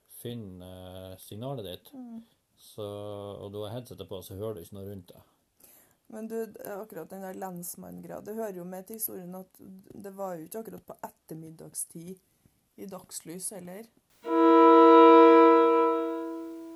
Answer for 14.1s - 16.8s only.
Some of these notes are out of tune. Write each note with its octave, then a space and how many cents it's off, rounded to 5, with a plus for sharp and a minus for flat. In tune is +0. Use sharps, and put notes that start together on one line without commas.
E4 +0 A#4 +15